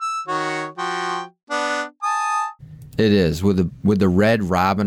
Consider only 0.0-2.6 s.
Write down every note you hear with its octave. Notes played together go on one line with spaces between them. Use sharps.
E6
D#3 F#4 C#5
F3 F#4 G5
B3 D4
G#5 A5 D#6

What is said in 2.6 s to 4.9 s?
It is with the with the red Robin